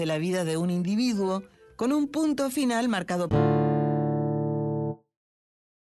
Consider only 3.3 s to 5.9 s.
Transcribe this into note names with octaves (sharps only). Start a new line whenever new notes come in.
A2 D3 F4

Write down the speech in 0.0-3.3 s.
de la vida de un individuo con un punto final marcado